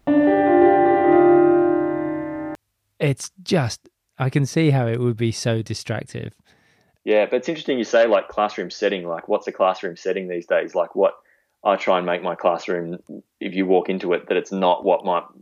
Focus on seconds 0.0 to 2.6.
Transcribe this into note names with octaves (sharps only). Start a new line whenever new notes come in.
D4
G4
F4
G4
F4
G4
F4
D#4
F4